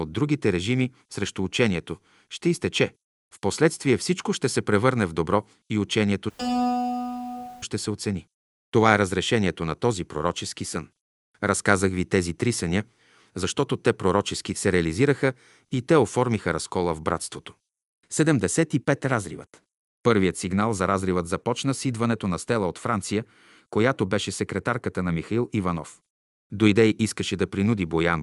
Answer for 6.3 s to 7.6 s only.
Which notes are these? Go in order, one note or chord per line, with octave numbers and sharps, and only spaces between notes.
B3